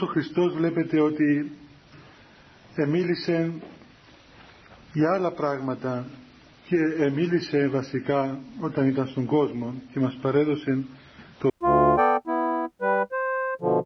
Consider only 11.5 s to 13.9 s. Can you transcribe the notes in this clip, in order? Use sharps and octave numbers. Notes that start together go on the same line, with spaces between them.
D2 F4
B3 A4 D5 G5
B3 E4
G3 B4
C5
B2 D3 F3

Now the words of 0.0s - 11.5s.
ο Χριστός βλέπετε ότι εμίλησε για άλλα πράγματα και εμίλησε βασικά όταν ήταν στον κόσμο και μας παρέδωσε το